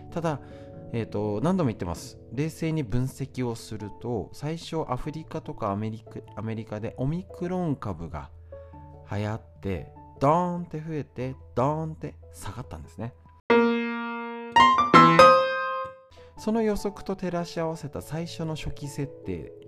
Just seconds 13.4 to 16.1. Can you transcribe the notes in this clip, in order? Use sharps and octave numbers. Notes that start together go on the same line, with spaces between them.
A#3
A#5 C6
D6
E3 C6 E6
C5 D#6